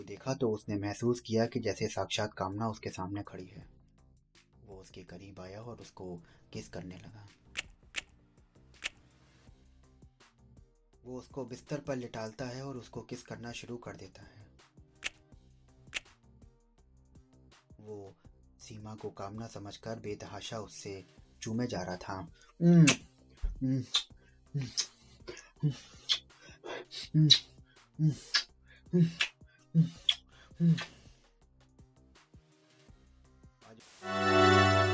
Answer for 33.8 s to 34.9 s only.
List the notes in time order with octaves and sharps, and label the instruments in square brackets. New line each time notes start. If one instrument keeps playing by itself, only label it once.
[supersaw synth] G2 F#4 E5 E6 F#6 A6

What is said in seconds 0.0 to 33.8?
देखा तो उसने महसूस किया कि जैसे साक्षात कामना उसके सामने खड़ी है। वो उसके करीब आया और उसको किस करने लगा। वो उसको बिस्तर पर लिटालता है और उसको किस करना शुरू कर देता है। वो सीमा को कामना समझकर बेतहाशा उससे चूमे जा रहा था। आज